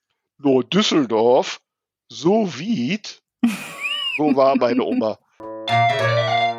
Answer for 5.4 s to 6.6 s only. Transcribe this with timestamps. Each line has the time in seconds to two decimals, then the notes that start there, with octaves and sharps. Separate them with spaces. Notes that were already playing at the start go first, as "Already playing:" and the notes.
Already playing: A2
5.69 A#2 F5
5.89 C#3 E5
5.99 A#2 C#5
6.09 D5
6.18 E5
6.27 F5
6.38 F5